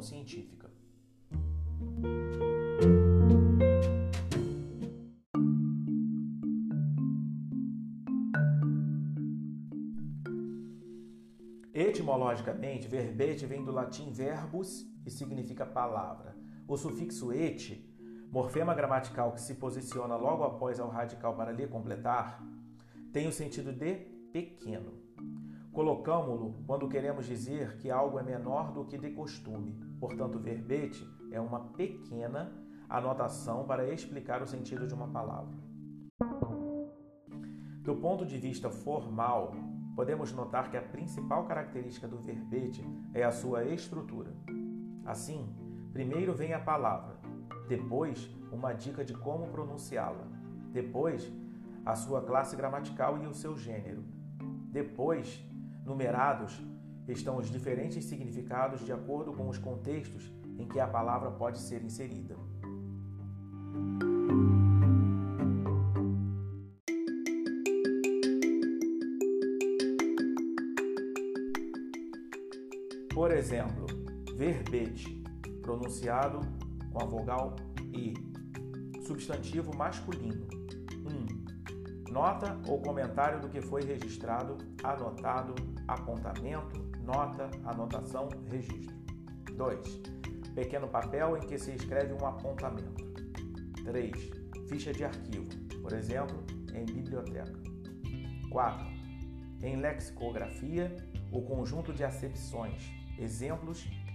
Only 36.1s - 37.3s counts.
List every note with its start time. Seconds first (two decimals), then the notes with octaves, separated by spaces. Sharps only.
36.21 A#3
36.31 C#4
36.42 A2
36.52 D4